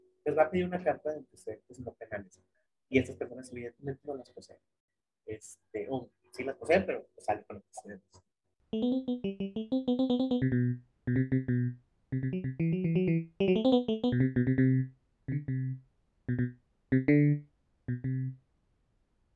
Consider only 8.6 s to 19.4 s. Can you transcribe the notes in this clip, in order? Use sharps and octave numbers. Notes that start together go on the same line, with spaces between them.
A3
B3
C4
B3
G3
G3
A3
C4
B3
C4
B3
C4
B3
C3
B2
B2
C3
C3
B2
C3
C3
F#3
C3
E3
F#3
E3
F#3
E3
G3
F#3
A3
C4
B3
A3
B3
B2
C3
B2
C3
C3
C3
D3
C3
B2
B2
C3
D3
B2
C3